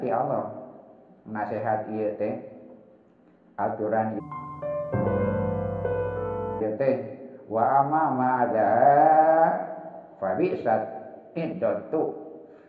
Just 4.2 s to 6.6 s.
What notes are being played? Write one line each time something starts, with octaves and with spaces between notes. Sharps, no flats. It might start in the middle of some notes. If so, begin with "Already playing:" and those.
Already playing: E2 D3 C6
C6
D5
A1 G2 E3 G3 C5
B4
C5
B4
A4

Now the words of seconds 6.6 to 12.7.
iya teh. Wa amma ma ada fabisat iddatu